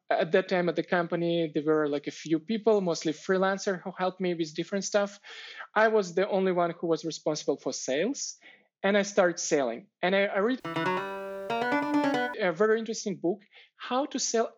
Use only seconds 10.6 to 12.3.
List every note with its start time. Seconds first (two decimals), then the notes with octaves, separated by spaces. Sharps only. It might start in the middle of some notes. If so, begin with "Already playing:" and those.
10.65 E3
10.76 E3
10.86 F#3
10.97 G3
11.50 A#3
11.61 B3
11.72 D4
11.82 D4
11.94 D4
12.04 C#4
12.14 B3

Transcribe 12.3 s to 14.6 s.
a very interesting book, How to Sell